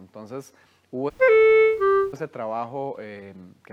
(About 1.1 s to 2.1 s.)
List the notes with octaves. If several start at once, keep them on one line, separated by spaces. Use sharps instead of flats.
C5
A4
G4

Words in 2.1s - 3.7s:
ese trabajo eh, que